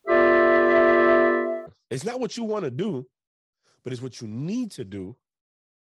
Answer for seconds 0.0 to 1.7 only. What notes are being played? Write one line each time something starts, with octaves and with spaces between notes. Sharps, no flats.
B3 F4 G4 A4 D5 E5